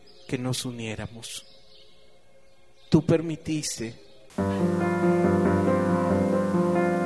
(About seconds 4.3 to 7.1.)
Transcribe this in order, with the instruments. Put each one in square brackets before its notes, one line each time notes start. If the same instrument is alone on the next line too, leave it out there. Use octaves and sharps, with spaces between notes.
[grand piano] G2
F3
F4
F3
G2
G2
C4
F3
G2
C4
F3
F4